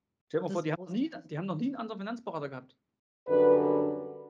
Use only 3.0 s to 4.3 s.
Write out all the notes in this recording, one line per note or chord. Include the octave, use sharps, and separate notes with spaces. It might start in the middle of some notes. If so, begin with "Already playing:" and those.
F#2 D3 G3 B4